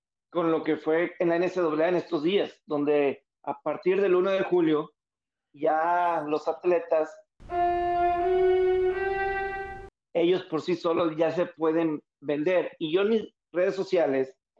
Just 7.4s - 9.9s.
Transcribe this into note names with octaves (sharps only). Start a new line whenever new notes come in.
F4
F#4
G4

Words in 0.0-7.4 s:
con lo que fue en la NCAA en estos días, donde a partir del 1 de julio ya los atletas,